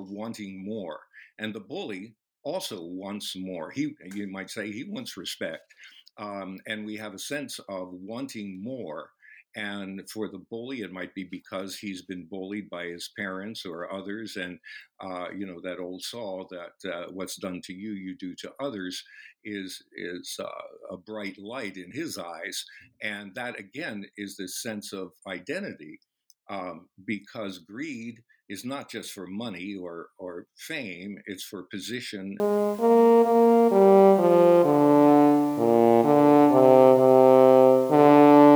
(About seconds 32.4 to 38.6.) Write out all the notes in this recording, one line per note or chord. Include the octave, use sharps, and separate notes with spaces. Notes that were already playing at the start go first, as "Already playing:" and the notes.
Already playing: G#3
A#3
A#3
G3
F3
D3
A#2
D3
C3
C3
D3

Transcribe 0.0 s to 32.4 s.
wanting more. And the bully also wants more. He, you might say, he wants respect. Um, and we have a sense of wanting more. And for the bully, it might be because he's been bullied by his parents or others. And, uh, you know, that old saw that uh, what's done to you, you do to others is, is uh, a bright light in his eyes. And that, again, is this sense of identity um, because greed is not just for money or, or fame, it's for position